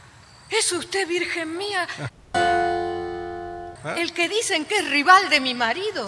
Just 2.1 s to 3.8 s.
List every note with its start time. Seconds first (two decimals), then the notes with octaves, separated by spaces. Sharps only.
2.35 F2 F4 F#5 B5